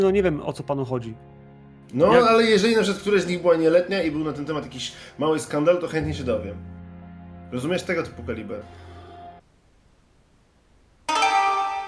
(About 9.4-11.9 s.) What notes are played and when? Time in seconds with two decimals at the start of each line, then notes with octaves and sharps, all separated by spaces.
11.09 D#4
11.15 A4
11.22 G4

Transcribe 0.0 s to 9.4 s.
No nie wiem, o co panu chodzi. No, Jak- ale jeżeli na przykład któraś z nich była nieletnia i był na ten temat jakiś mały skandal, to chętnie się dowiem. Rozumiesz tego typu kaliber?